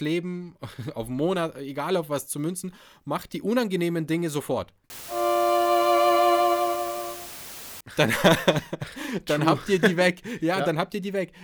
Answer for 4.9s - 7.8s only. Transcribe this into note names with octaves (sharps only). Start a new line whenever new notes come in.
F4 D5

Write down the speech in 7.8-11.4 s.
Dann, dann habt ihr die weg. Ja, ja, dann habt ihr die weg.